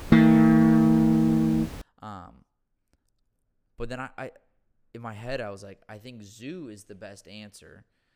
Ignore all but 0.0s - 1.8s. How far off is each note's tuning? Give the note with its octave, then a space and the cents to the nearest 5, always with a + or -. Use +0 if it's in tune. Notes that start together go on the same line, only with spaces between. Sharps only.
D#3 +45 A3 +45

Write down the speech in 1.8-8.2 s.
Um, but then I, I, in my head, I was like, I think zoo is the best answer.